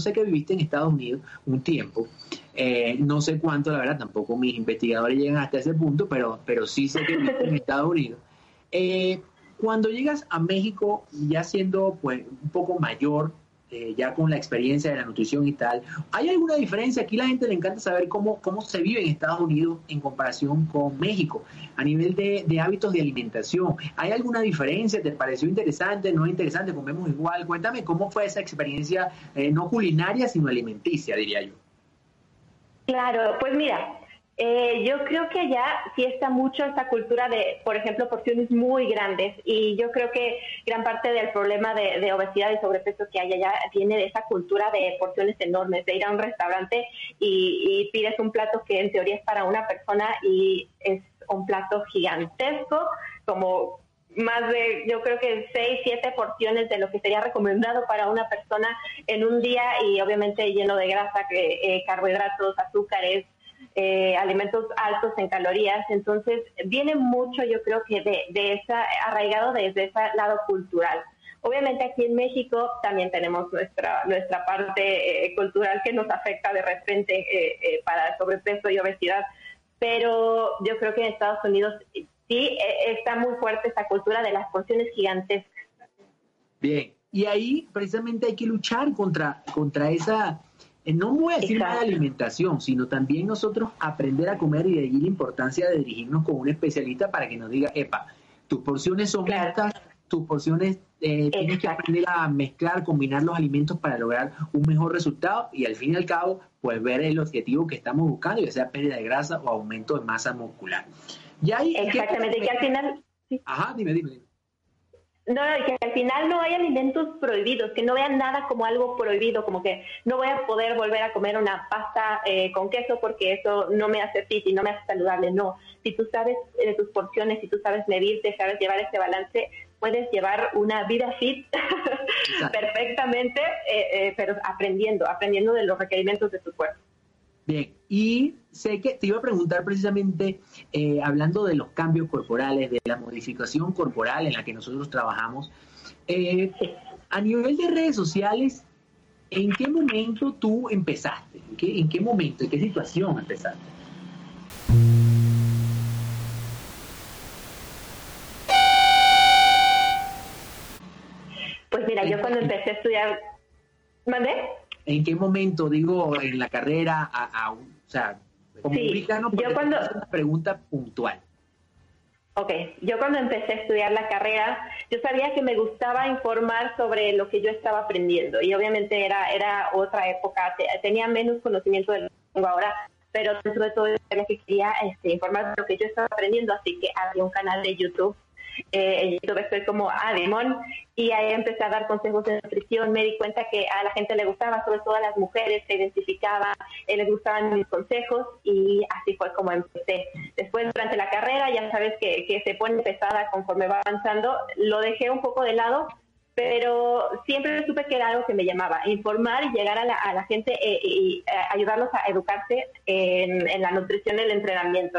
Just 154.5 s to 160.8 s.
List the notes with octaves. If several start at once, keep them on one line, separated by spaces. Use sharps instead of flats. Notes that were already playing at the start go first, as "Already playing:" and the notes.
A#2 A#3
F#5 G5